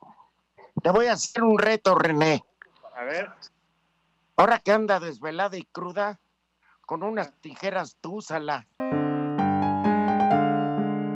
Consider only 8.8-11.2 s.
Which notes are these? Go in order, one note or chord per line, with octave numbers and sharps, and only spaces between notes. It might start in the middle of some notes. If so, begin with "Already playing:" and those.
Already playing: C4 D#5
D3
G2 G5
G#5
G#3 G#5
G5
G5
D3 F5
G#3